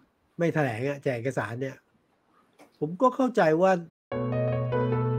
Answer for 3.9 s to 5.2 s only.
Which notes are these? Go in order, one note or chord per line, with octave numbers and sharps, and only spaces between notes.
B2 A3 C#5
D#5
D#5
C#5
B2 A3 B4
A4